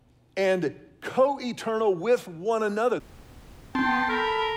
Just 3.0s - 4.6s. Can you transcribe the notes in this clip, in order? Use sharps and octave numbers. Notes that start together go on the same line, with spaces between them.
C4 G5 A5 C6
B3
A4 A#4 B5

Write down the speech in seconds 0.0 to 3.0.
and co eternal with one another.